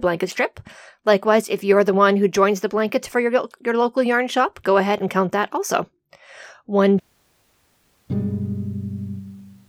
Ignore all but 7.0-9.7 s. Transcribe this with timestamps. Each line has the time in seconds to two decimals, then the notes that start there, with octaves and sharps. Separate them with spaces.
8.10 G2 B2 G3 G#3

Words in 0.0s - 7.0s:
blanket strip. Likewise, if you're the one who joins the blankets for your, your local yarn shop, go ahead and count that also. One